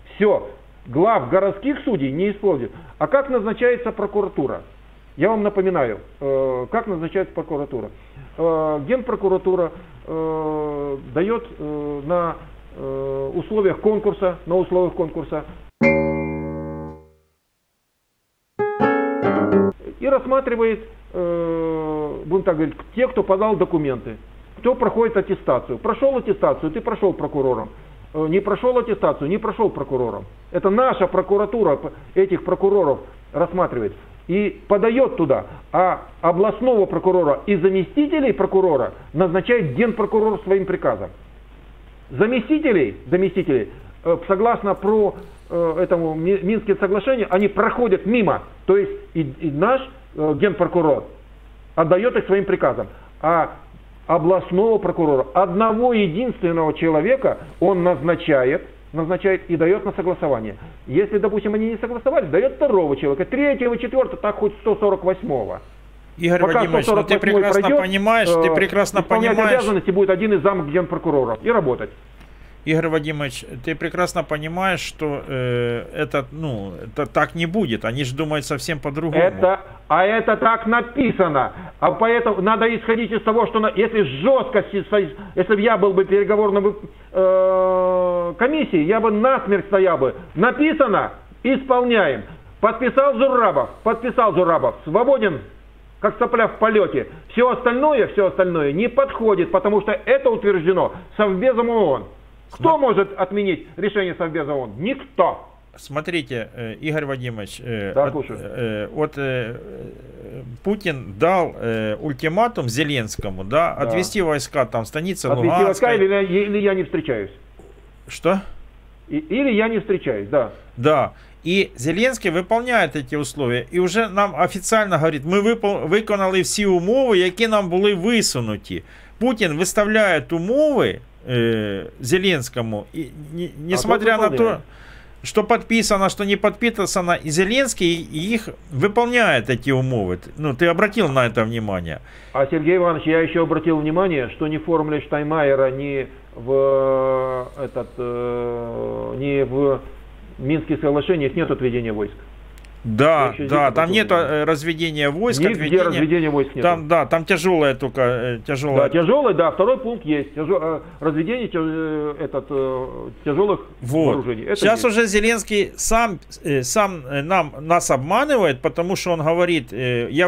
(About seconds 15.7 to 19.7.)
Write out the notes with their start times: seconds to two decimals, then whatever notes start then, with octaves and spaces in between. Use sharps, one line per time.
15.81 D#2 C#5 C7 D7
18.59 G#4
18.80 B3 C#4 A4 C#5
19.22 G2 G4 F5
19.35 G#2
19.52 G2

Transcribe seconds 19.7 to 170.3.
и рассматривает, э, будем так говорить, те, кто подал документы, кто проходит аттестацию. Прошел аттестацию, ты прошел прокурором. Э, Не прошел аттестацию, не прошел прокурором. Это наша прокуратура этих прокуроров рассматривает и подает туда. А областного прокурора и заместителей прокурора назначает генпрокурор своим приказом. Заместителей, заместителей, э, согласно про э, этому Ми- Минским соглашению, они проходят мимо. То есть и, и наш генпрокурор отдает их своим приказам. А областного прокурора, одного единственного человека, он назначает, назначает и дает на согласование. Если, допустим, они не согласовались, дает второго человека, третьего, четвертого, так хоть 148-го. Игорь Пока Вадимович, ну ты 148-й прекрасно пройдет, понимаешь, ты э, прекрасно понимаешь, обязанности будет один из зам генпрокурора и работать. Игорь Вадимович, ты прекрасно понимаешь, что э, это, ну, это так не будет. Они же думают совсем по-другому. Это, а это так написано. А поэтому надо исходить из того, что на- если жестко, если бы я был бы переговорным э, комиссией, я бы насмерть стоял бы. Написано, исполняем. Подписал Зурабов, подписал Зурабов, свободен, как сопля в полете. Все остальное, все остальное не подходит, потому что это утверждено Совбезом ООН. Кто может отменить решение Совбеза ООН? Никто. Смотрите, э, Игорь Вадимович, э, Да, от- слушаю. э, вот э, э, Путин дал э, ультиматум Зеленскому, да, Да. отвести войска там станицы Отвести войска Луганской. или, я- или я не встречаюсь? Что? И- или я не встречаюсь, да. Да. І Зеленський виконує ці условия. І вже нам офіційно говорить, ми випо- виконали всі умови, які нам були висунуті. Путін виставляє умови е, Зеленському, і, не- несмотря на выполняет. то, что подписано, что не подписано, и Зеленский их выполняет эти умовы. Ну, ты обратил на это внимание. А Сергей Иванович, я еще обратил внимание, что ни в формуле Штайнмайера, ни в э, этот, э, ни в Минских соглашениях нет отведения войск. Да, Я еще да, здесь там обратил нет внимание. э, разведения войск, Нигде отведения- разведения войск нет. Там, да, там тяжелая только, э, тяжелая. Да, тяжелый, да, второй пункт есть. Тяжё- э, разведение тя- э, этот, э, тяжелых Вот. вооружений. Это Сейчас есть. уже Зеленский сам, э, сам э, нам, нас обманывает, потому що він говорить, е, я